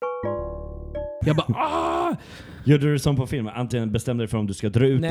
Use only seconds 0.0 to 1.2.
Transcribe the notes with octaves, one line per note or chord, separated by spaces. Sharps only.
B4 G#5 C#6
G#2 F4 D5 C6
D1
D#4 D5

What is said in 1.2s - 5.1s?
Jag bara ah! Gjorde du som på film? Antingen bestämde dig för om du ska dra ut Nej.